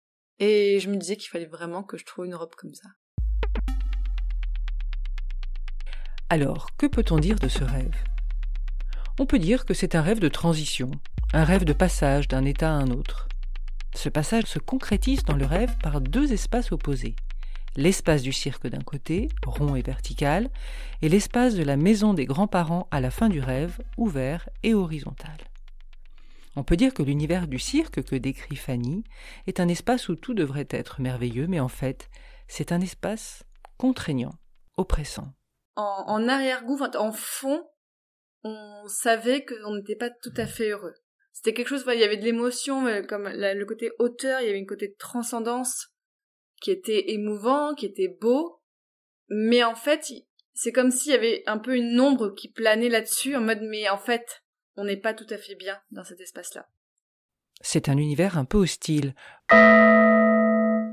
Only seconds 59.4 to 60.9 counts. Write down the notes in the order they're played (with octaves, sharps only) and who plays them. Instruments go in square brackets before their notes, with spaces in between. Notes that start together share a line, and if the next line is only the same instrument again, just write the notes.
[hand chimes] A3 B4 E5 D#6 A#6 B6